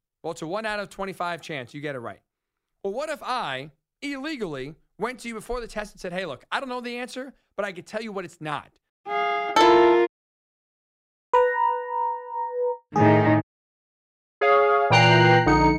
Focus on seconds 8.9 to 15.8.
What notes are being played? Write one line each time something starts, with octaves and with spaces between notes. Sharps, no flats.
G#4 F5
E4 F4 A4 A#4
B4 A#5
A2 D#3 D#4 G#4
G#4 C#5 F5
A#2 E3 G5 A#5 F#6 C7
A#1 D3 D#4 C#7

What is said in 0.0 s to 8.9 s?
Well, it's a one out of 25 chance you get it right. Well, what if I illegally went to you before the test and said, hey, look, I don't know the answer, but I can tell you what it's not.